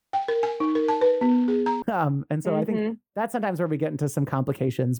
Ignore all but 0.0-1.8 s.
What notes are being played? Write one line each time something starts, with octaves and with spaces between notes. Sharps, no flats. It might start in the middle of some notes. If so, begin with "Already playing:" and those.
G5
A#4
G#5
D#4
A#4
A5
B4
B3
G#4
A#5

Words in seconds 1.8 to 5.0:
Um, and so mm-hmm. I think mm-hmm. that's sometimes where we get into some complications.